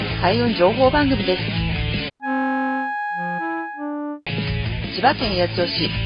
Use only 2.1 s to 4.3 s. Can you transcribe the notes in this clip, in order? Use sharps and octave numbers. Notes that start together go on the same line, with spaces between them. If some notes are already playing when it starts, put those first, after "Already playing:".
C4 G#5
F3
E4
D4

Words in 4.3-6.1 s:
千葉県八千代市